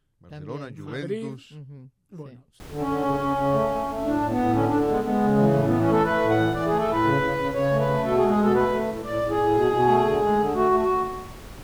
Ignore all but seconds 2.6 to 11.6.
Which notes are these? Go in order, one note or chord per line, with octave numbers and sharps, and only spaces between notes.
D3
C#4
D3
C#3
C#3
C#3
A3
A3
A3
A2 D4
A2
B3
A2
D3 C#4
D3 D4
G#3 B3
G#3 B3
C#3
E3
A2 A3
E3 B3
C#4
A3 A4
A3 B4
A2
F#5
E3
E3 D5
A3 G#4
A4
A2 B4
C#3
C#3
C#3
C#3 C#5
A3
B4
A3
B2 A4
G#4
G#3
G#4
B2 A4
A3 B4
A3
A2
A2 D5
A2
G#4
A2
B2
B2
A3
D3
G#3
D3
A3 F#4
A3
F#4